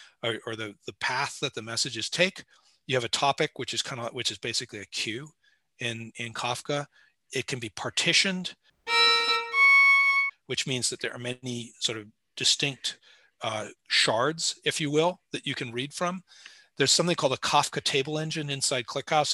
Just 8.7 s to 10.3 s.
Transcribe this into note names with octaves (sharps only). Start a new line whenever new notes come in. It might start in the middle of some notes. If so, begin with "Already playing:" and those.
A#4 E6
C#6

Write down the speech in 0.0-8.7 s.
or, or the, the path that the messages take you have a topic, which is kind of which is basically a queue in in Kafka. It can be partitioned,